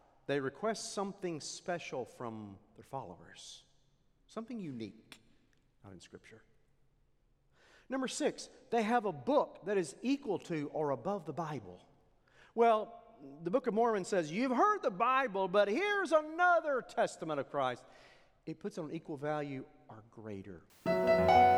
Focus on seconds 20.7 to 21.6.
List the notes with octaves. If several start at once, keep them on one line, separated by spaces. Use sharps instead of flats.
F#3 E5
B3 E5
F#2
F#5
B3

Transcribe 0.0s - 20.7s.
they request something special from their followers, something unique, not in Scripture. Number six, they have a book that is equal to or above the Bible. Well, the Book of Mormon says, You've heard the Bible, but here's another testament of Christ. It puts on equal value or greater.